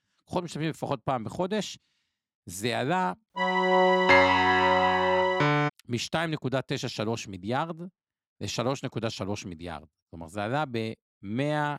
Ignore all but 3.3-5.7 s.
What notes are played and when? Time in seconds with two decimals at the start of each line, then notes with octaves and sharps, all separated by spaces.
3.37 F#3 B5
4.09 F#2 C#5 C7
5.40 D3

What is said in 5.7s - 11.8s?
מ-2.93 מיליארד ל-3.3 מיליארד. כלומר, זה עלה ב-100